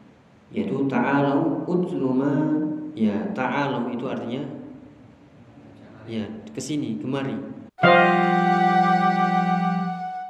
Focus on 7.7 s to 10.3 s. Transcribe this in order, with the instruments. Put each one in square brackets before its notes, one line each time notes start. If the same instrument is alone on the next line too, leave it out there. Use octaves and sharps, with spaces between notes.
[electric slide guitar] F3 G3 F4 [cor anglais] G4 [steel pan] C5 D#5 F5 [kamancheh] F#5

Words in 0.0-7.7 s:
Yaitu ta'alau utlu ma ya ta'alau itu artinya ya ke sini kemari.